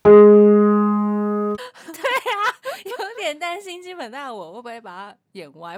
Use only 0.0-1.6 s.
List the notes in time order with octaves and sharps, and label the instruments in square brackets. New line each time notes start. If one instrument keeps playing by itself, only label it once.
[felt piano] G#3